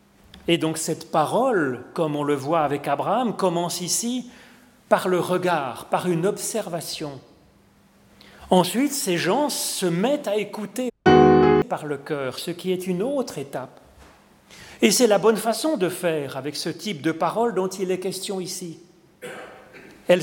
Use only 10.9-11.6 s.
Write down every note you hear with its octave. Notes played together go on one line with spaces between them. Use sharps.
E2 D#3 G#3 F#4
G#4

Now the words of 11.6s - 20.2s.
par le cœur, ce qui est une autre étape. Et c'est la bonne façon de faire avec ce type de parole dont il est question ici. Elle